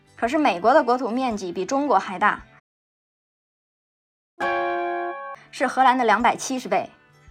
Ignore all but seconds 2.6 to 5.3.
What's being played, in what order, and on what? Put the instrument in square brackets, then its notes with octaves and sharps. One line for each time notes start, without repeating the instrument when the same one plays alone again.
[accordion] F4 [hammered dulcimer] C#5 G5 G#5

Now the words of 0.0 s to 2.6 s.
可是美国的国土面积比中国还大，